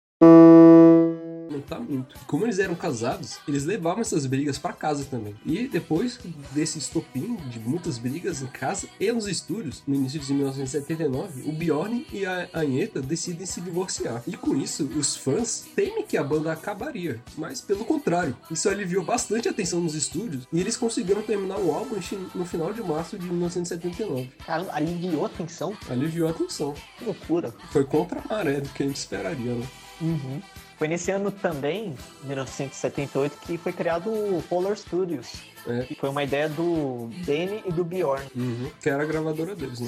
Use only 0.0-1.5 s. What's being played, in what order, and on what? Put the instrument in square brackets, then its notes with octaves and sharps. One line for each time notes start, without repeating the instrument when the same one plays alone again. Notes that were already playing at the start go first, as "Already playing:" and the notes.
[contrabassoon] E3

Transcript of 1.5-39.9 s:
aumentar muito. Como eles eram casados, eles levavam essas brigas para casa também. E depois desse estopim de muitas brigas em casa e nos estúdios, no início de 1979, o Bjorn e a Anheta decidem se divorciar. E com isso, os fãs temem que a banda acabaria, mas pelo contrário, isso aliviou bastante a tensão nos estúdios e eles conseguiram terminar o álbum no final de março de 1979. Caramba, aliviou a tensão? Aliviou a tensão. Que loucura. Foi contra a maré do que a gente esperaria, né? Uhum. Foi nesse ano também, 1978, que foi criado o Polar Studios. É. Que foi uma ideia do Danny e do Bjorn. Uhum. Que era a gravadora deles, né?